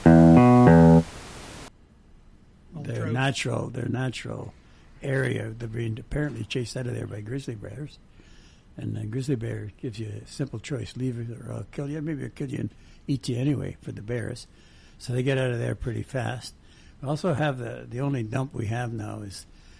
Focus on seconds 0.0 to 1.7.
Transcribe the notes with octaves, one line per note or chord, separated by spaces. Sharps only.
E2
B2
E2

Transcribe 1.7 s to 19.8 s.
their natural their natural area. They're being apparently chased out of there by grizzly bears, and the grizzly bear gives you a simple choice: leave it or I'll kill you. Maybe I'll kill you and eat you anyway for the bears. So they get out of there pretty fast. We also have the the only dump we have now is